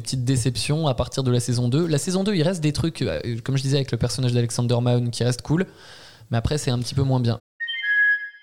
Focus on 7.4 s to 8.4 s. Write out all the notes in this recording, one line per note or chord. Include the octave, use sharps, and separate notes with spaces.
A#6
G7
C7
G#6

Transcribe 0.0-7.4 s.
petites déceptions à partir de la saison 2. La saison 2, il reste des trucs, comme je disais avec le personnage d'Alexander Mahon, qui reste cool. Mais après, c'est un petit peu moins bien.